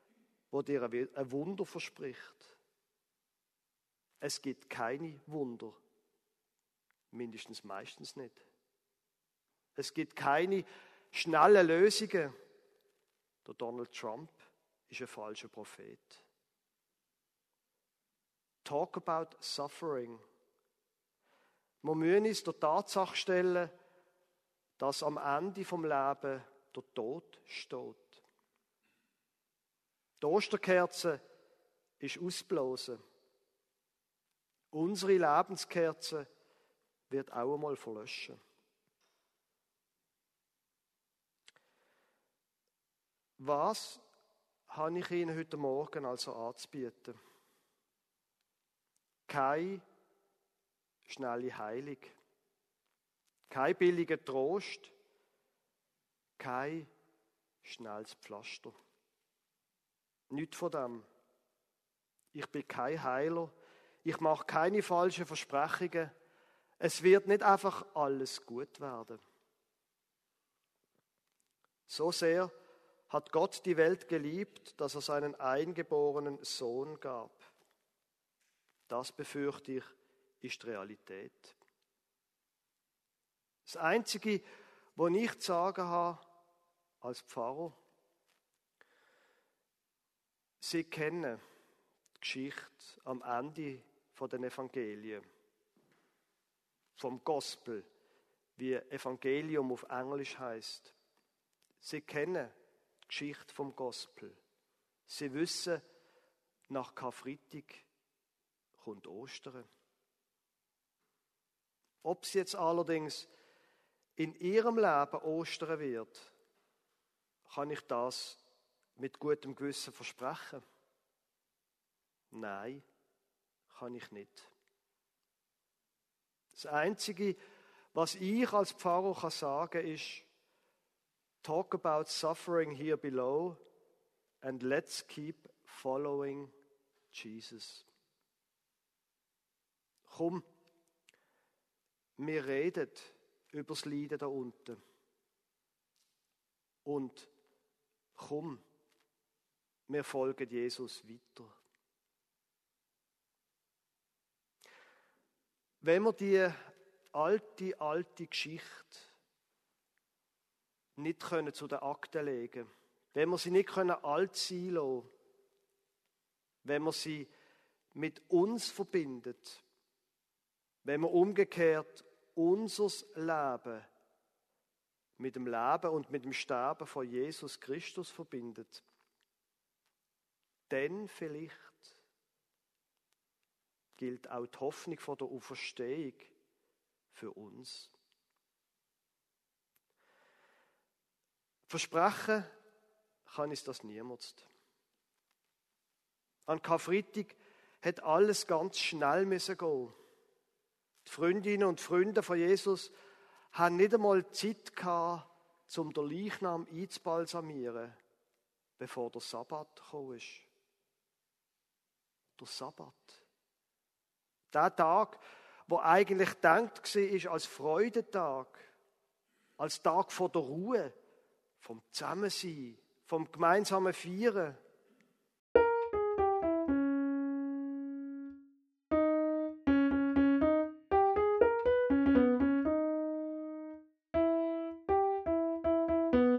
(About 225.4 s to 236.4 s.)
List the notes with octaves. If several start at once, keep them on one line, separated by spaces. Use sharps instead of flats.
A#4
G#4
G4
E4
C#4
D#4
C#4
C#4
C#4
D#4
G4
G#4
A#4
B4
C#4
C#4
B3
C#4
D#4
E4
G4
E4
E4
E4
B3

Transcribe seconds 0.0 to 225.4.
wo dir ein Wunder verspricht. Es gibt keine Wunder. Mindestens meistens nicht. Es gibt keine schnellen Lösungen. Der Donald Trump ist ein falscher Prophet. Talk about suffering. Wir müssen uns der Tatsache stellen, dass am Ende vom Leben der Tod steht. Die Osterkerze ist ausblasen. Unsere Lebenskerze wird auch einmal verlöschen. Was habe ich Ihnen heute Morgen also anzubieten? Keine schnelle Heilung, kein billiger Trost, kein schnelles Pflaster. Nicht von dem. Ich bin kein Heiler. Ich mache keine falschen Versprechungen. Es wird nicht einfach alles gut werden. So sehr hat Gott die Welt geliebt, dass er seinen eingeborenen Sohn gab. Das befürchte ich, ist Realität. Das Einzige, was ich zu sagen habe als Pfarrer, Sie kennen die Geschichte am Ende den Evangelien, vom Gospel, wie Evangelium auf Englisch heißt. Sie kennen die Geschichte vom Gospel. Sie wissen, nach Karfreitag kommt Ostern. Ob es jetzt allerdings in ihrem Leben Ostern wird, kann ich das mit gutem Gewissen versprechen? Nein, kann ich nicht. Das Einzige, was ich als Pfarrer kann sagen ist, talk about suffering here below and let's keep following Jesus. Komm, wir reden über das Leiden da unten. Und komm, wir folgen Jesus weiter. Wenn wir die alte, alte Geschichte nicht können zu den Akten legen wenn wir sie nicht können alt sein lassen, wenn wir sie mit uns verbindet, wenn wir umgekehrt unser Leben mit dem Leben und mit dem Sterben von Jesus Christus verbindet, dann vielleicht gilt auch die Hoffnung von der Auferstehung für uns. Versprechen kann es das niemand. An Karfreitag hat alles ganz schnell müssen gehen. Die Freundinnen und Freunde von Jesus haben nicht einmal Zeit gehabt, um den Leichnam einzubalsamieren bevor der Sabbat gekommen ist. Der Sabbat. Der Tag, wo eigentlich gedacht war als Freudentag, als Tag vor der Ruhe, vom Zusammensein, vom gemeinsamen Feiern.